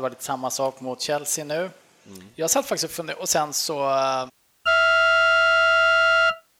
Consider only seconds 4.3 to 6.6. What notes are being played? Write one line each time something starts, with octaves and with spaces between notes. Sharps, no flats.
E5 F6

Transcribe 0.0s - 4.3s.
Det var lite samma sak mot Chelsea nu. Jag satt faktiskt och funderade och sen så